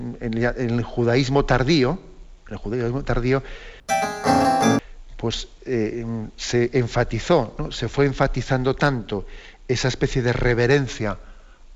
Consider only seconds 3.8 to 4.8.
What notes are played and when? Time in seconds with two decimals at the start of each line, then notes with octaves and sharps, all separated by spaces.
3.89 D5 E5 G5
4.02 G#3
4.24 E2 G#2 C#3 C4 D4
4.41 E3 C4
4.61 A1 A#2 G#4 D6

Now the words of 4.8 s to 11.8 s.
pues eh, se enfatizó, se fue enfatizando tanto esa especie de reverencia